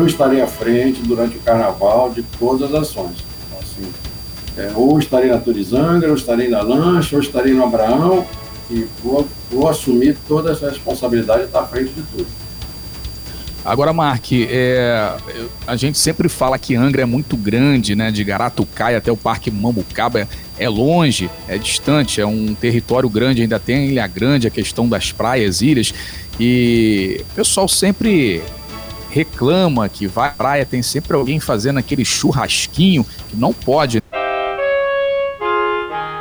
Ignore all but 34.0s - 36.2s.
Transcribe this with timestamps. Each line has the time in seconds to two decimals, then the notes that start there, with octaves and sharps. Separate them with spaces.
34.13 D#4 G4 C5 E5 F5
34.58 C#5
35.40 F4 G#4
35.90 D#3 G#4